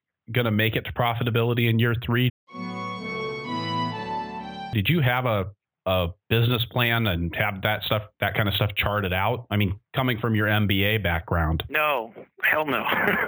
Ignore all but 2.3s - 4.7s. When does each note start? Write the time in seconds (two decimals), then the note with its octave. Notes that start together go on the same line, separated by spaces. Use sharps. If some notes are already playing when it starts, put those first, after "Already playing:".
2.53 A2 F#3 B3 C#6
3.01 C#2 B2 A3
3.48 A2 E3 B3 B5
3.96 D2 D3 F#3 A3 A5
4.43 G5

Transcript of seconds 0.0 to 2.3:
gonna make it to profitability in year three?